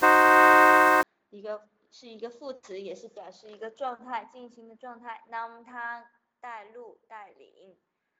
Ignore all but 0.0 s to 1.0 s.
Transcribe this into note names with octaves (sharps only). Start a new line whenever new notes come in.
D#4 F#4 C5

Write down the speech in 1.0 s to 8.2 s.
一个 是一个副词，也是表示一个状态，进行的状态。那么它带路、带领，